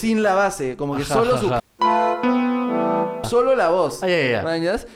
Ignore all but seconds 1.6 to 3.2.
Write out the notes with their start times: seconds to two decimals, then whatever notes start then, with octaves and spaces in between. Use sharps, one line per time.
1.82 A3 F4 B4 B5
2.23 B3 C4
2.66 E3 G3 A3